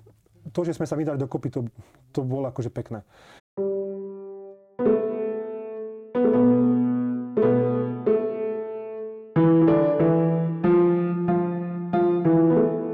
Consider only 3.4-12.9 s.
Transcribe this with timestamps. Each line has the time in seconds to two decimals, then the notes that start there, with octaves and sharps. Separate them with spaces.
3.57 G3
4.79 B3
4.86 A3
6.15 B3
6.24 A3
6.33 B2 B3
7.37 A3
7.42 B2 B3
8.06 A3
9.36 E3 E4
9.61 E4
9.67 D3 D4
9.99 E3 E4
10.63 F3 F4
11.28 F3 F4
11.93 F3 F4
12.24 E3 E4
12.50 B3
12.56 A3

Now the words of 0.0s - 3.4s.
to, že sme sa vydali dokopy, to, to bolo akože pekné.